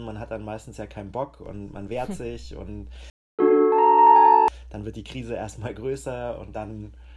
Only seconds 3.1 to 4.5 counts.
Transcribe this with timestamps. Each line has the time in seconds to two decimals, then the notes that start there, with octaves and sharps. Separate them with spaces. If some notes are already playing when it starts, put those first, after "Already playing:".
3.39 D4 F#4 A4
3.72 A5
3.78 A#5
3.98 A#5
4.07 A5
4.16 G#5
4.25 A5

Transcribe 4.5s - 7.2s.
dann wird die Krise erstmal größer und dann